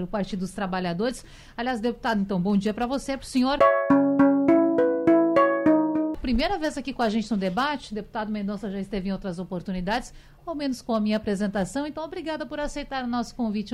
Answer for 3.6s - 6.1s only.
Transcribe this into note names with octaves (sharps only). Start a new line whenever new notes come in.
C#5 E5
C#4
C#4
E4
B4
E4
C#5
D#4
D#4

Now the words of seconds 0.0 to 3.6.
Partido dos Trabalhadores. Aliás, deputado, então, bom dia para você, para o senhor.